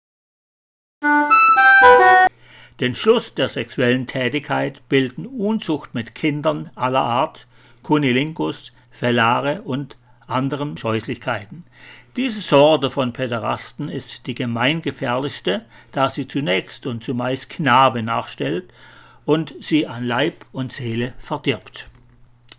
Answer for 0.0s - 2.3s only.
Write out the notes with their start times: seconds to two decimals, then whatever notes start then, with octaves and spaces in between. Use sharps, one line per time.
1.03 D4
1.30 E6
1.57 G5
1.82 B4
1.99 F#4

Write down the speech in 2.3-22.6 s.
Den Schluss der sexuellen Tätigkeit bilden Unzucht mit Kindern aller Art, Cunilingus, Fellare und anderen Scheußlichkeiten. Diese Sorte von Päderasten ist die gemeingefährlichste, da sie zunächst und zumeist Knabe nachstellt und sie an Leib und Seele verdirbt.